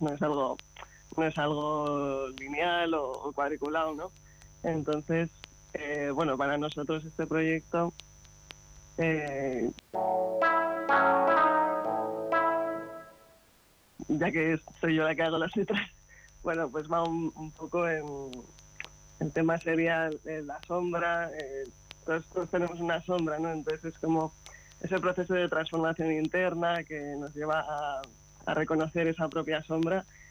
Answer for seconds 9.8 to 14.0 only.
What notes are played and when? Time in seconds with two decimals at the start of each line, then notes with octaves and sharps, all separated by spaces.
9.94 A2 F#3
10.42 E4
10.89 A2 F#3 C#4
11.27 E4
11.37 D#4
11.85 A2 E3
12.32 E4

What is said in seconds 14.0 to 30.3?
ya que soy yo la que hago las letras, bueno, pues va un, un poco en... El tema sería eh, la sombra, eh, todos, todos tenemos una sombra, ¿no? Entonces es como ese proceso de transformación interna que nos lleva a, a reconocer esa propia sombra